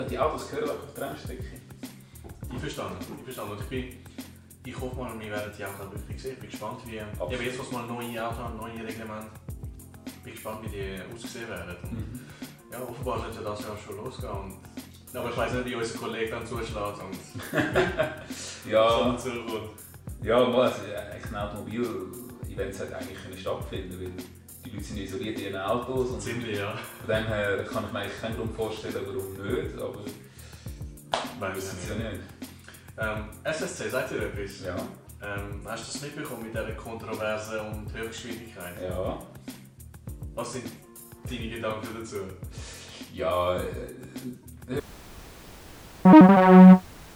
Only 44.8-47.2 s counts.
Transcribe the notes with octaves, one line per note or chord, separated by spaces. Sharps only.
F#3
D#4
F#3
G3
F#3